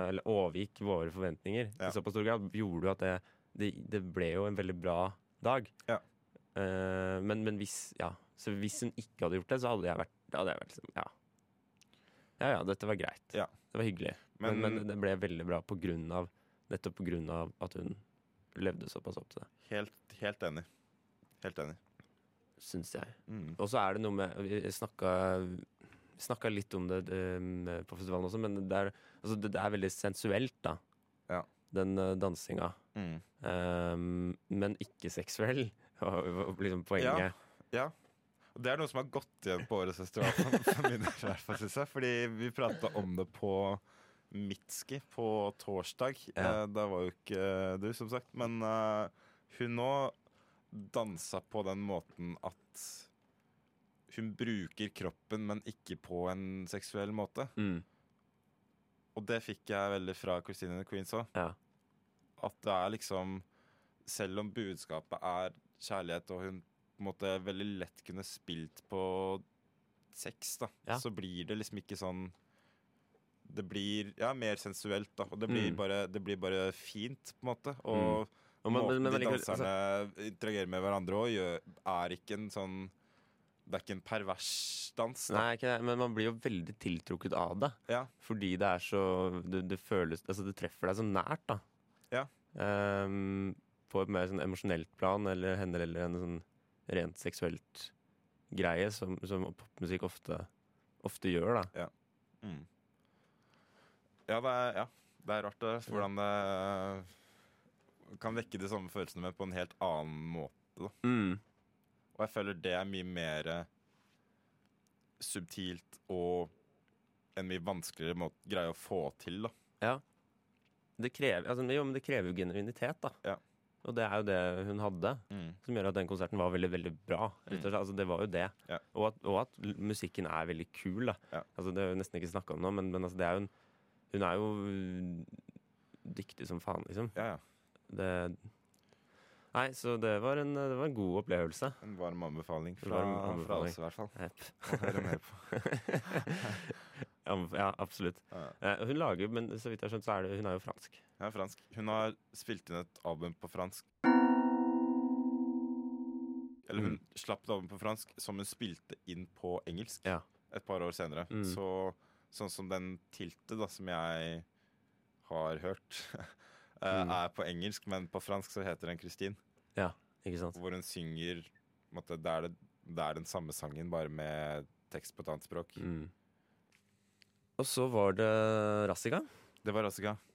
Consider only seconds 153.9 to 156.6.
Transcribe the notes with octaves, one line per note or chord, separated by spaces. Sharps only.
B3 C4 E4 A#5